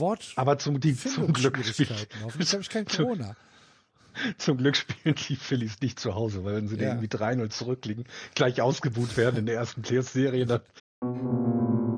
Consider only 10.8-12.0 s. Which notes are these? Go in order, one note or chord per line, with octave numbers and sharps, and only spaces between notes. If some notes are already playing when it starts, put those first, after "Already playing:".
B2
C3
B2
A#2
A#2
A2
A#2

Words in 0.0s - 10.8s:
Wort. Aber zum, die, zum Glück Hoffentlich habe ich kein Corona. Zum Glück spielen die Phillies nicht zu Hause, weil wenn sie ja. irgendwie 3-0 zurückliegen, gleich ausgebuht werden in der ersten Playoff-Serie, dann